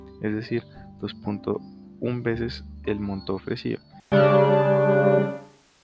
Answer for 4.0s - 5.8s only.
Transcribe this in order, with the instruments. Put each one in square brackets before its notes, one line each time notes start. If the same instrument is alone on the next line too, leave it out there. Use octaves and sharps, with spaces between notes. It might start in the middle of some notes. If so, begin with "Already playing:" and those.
[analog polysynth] C#3 D4 [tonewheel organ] G3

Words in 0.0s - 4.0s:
es decir, 2.1 veces el monto ofrecido,